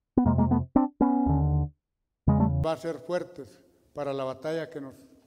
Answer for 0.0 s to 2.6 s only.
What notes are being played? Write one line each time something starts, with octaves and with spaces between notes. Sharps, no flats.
B3
F2 C3 G#3 A#3
G#3 A#3
A3 B3
C4 D4
B3 C#4
D#2 D3
E2 C#3 G#3
G3 A3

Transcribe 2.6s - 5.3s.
va a hacer fuertes para la batalla que nos